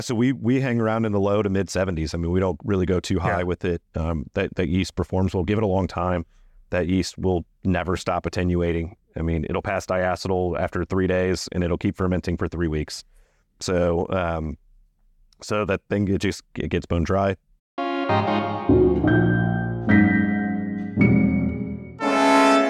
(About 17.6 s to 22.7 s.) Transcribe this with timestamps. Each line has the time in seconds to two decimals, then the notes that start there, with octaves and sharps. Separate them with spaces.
17.78 C#4 F4
18.09 G#2 F3 G4 D#5 A#5 C6
18.27 G#3 D#4 F4 C#5
18.69 D2 F3
19.03 A#1 G6
19.87 F#1 G#2 G6 A#6 B6
20.97 E1 F2 G3 C#7
22.02 G#3 A3 B3 C#4 F4 A4